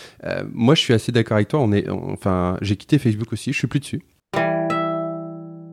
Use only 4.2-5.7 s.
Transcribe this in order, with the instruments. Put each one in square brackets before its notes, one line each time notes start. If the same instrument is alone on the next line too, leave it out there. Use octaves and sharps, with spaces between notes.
[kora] E3 G3
E5